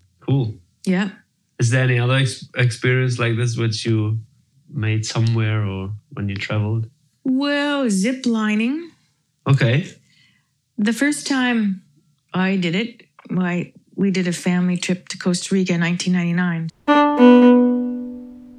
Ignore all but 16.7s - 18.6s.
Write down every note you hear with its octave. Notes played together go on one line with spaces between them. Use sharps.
D4
B3